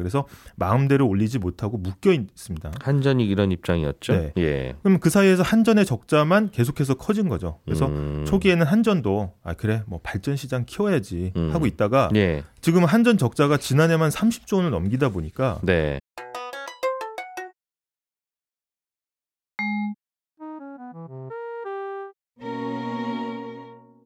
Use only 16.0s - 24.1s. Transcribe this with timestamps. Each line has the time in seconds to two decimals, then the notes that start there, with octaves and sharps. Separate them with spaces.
16.18 B2
16.35 B3
16.53 C#4
16.67 B5
16.83 C5
17.01 A4
17.18 F#5
17.37 F#4
19.59 G#3
20.40 D#4
20.60 C#4
20.78 B3
20.93 E3
21.08 C3
21.30 A#4
21.65 G4
22.41 B2 A#3 C#4 A#4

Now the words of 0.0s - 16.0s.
그래서 마음대로 올리지 못하고 묶여 있습니다. 한전이 이런 입장이었죠. 네. 예. 그럼 그 사이에서 한전의 적자만 계속해서 커진 거죠. 그래서 음. 초기에는 한전도 아 그래 뭐 발전 시장 키워야지 음. 하고 있다가 예. 지금 한전 적자가 지난해만 30조 원을 넘기다 보니까 네.